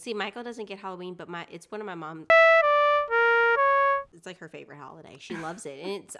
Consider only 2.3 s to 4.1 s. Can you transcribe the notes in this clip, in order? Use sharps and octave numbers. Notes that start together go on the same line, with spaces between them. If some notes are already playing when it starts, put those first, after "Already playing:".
Already playing: E5
D5
A#4
C#5